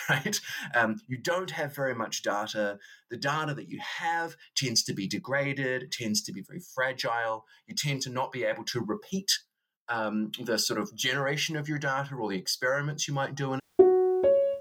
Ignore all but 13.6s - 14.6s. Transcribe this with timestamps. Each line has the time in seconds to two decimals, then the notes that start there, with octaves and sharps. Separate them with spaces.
13.79 F#4
14.23 C#5